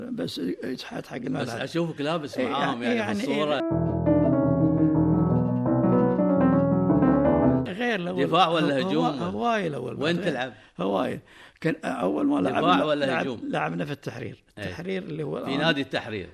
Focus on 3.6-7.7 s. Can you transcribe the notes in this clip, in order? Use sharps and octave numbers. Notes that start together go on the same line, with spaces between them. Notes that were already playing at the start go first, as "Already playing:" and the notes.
Already playing: E4
E1
E1
D#3 D4
C3
C#4
E1
D#3
D#3
E1
F#3
B2
B2
C2 C4
F#3
B3
F#3
F#3 D4
C#4
E1 C4
E1 C#4
F#3
D2
D2 C4
C#4
E2 D4
C3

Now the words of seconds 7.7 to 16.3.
غير. دفاع ولا هجوم؟ هواي الأول. وين. تلعب؟ هواي. كان أول ما لعبنا ولا لعب هجوم؟ لعبنا في التحرير. إيه. التحرير اللي هو في نادي التحرير.